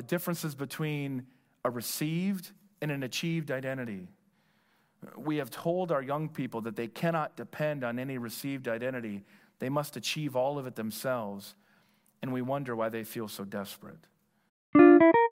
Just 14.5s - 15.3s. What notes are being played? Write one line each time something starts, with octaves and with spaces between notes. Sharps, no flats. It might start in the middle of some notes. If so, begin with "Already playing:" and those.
D4 F4
E4
A#4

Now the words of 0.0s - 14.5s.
differences between a received and an achieved identity. We have told our young people that they cannot depend on any received identity, they must achieve all of it themselves. And we wonder why they feel so desperate